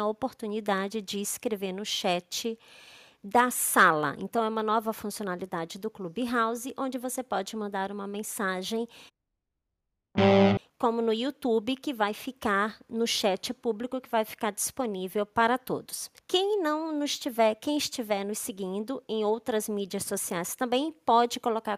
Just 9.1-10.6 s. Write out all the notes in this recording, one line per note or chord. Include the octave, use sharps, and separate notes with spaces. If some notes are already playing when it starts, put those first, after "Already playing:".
G#2 G3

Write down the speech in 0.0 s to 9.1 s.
a oportunidade de escrever no chat da sala. Então, é uma nova funcionalidade do Clubhouse, onde você pode mandar uma mensagem,